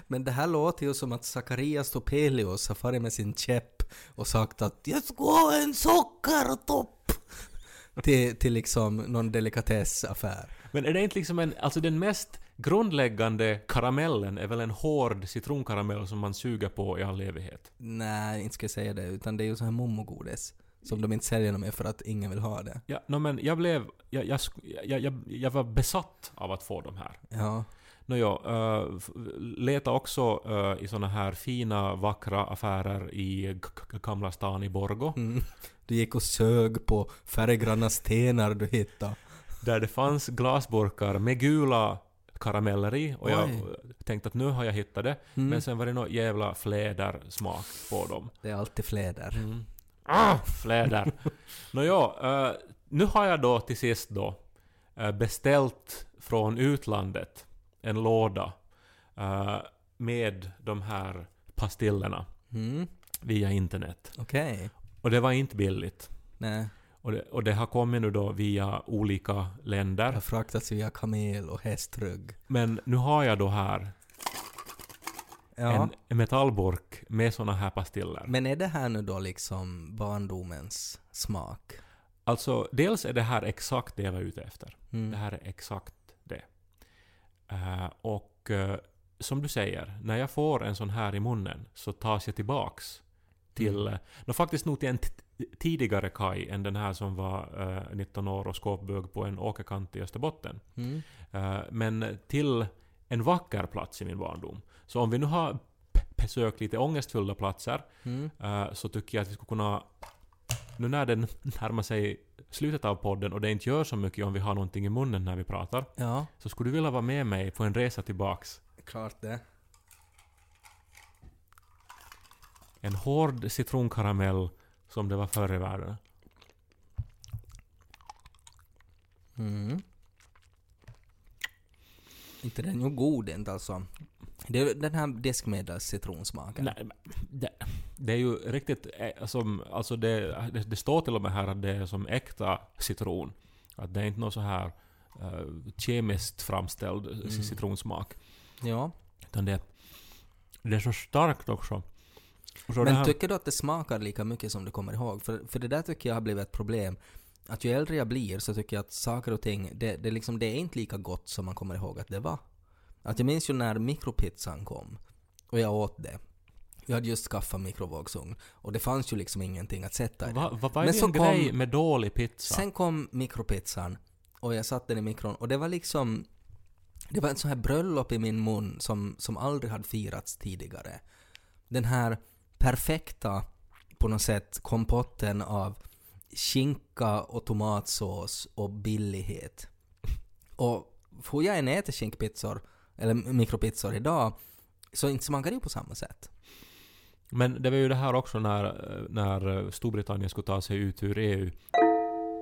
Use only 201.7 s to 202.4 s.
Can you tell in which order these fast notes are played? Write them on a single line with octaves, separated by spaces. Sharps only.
F5 A4 E4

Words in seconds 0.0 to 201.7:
Men det här låter ju som att Zacharias Topelius har farit med sin käpp och sagt att jag ska ha en sockertopp till, till liksom någon delikatessaffär. Men är det inte liksom en... Alltså den mest grundläggande karamellen är väl en hård citronkaramell som man suger på i all evighet? Nej, inte ska jag säga det, utan det är ju så här mommogodis som de inte säljer något mer för att ingen vill ha det. Ja, no, men jag blev... Jag, jag, jag, jag, var besatt av att få de här. Ja. Nåja, uh, f- leta också uh, i såna här fina, vackra affärer i Gamla stan i Borgo. Mm. Du gick och sög på färggranna stenar du hittade. Där det fanns glasburkar med gula karameller i och jag Oj. tänkte att nu har jag hittat det. Mm. Men sen var det någon jävla flädersmak på dem. Det är alltid fläder. Mm. Ah, fläder! Nåja, uh, nu har jag då till sist då eh, beställt från utlandet en låda eh, med de här pastillerna Mm. via internet. Okej. Och det var inte billigt. Nej, Och det, och det har kommit nu då via olika det har länder. fraktats via kamel och hästrygg. Men nu har jag då här Ja. en, metallburk med såna här pastiller. Men är det här nu då liksom barndomens smak? Alltså, dels är det här exakt det jag var ute efter. Mm. Det här är exakt det. Eh, och eh, som du säger, när jag får en sån här i munnen så tas jag tillbaks till... Mm. No, faktiskt nog till en tidigare kaj än den här som var eh, 19 år och skåpbög på en åkerkant i Österbotten. Mm. Eh, men till en vacker plats i min barndom. Så om vi nu har besökt lite ångestfyllda platser Mm. eh, så tycker jag att vi skulle kunna... Nu när det närmar sig slutet av podden och det inte gör så mycket om vi har någonting i munnen när vi pratar, Ja, så skulle du vilja vara med mig på en resa tillbaks. klart det. En hård citronkaramell som det var förr i världen. Mm. Inte den är god inte alltså. Det är den här diskmedels citronsmaken. Nej, det, det är ju riktigt... eh, Som, alltså det, det, det står till och med här att det är som äkta citron. Att det är inte någon så här eh, kemiskt framställd citronsmak. Ja. Utan det, det är så starkt också. Men tycker du att det smakar lika mycket som du kommer ihåg? För, för det där tycker jag har blivit ett problem. Att ju äldre jag blir så tycker jag att saker och ting, det, det, liksom, det är inte lika gott som man kommer ihåg att det var. Att jag minns ju när mikropizzan kom och jag åt det. Jag hade just skaffat mikrovågsugn och det fanns ju liksom ingenting att sätta i den. va, vad är Men kom- grej med dålig pizza? Sen kom mikropizzan och jag satte den i mikron och det var liksom... Det var en sån här bröllop i min mun som, som aldrig hade firats tidigare. Den här perfekta, på något sätt, kompotten av skinka och tomatsås och billighet. Och får jag en äter skinkpizzor, eller mikropizzor idag, så inte smakar det på samma sätt. Men det var ju det här också när, när Storbritannien skulle ta sig ut ur EU.